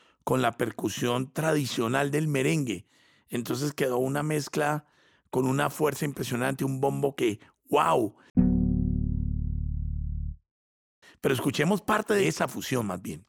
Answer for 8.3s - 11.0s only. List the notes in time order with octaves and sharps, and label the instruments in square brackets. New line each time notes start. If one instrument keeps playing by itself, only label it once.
[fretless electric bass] D1 F#3 B3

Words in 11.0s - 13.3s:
pero escuchemos parte de esa fusión más bien.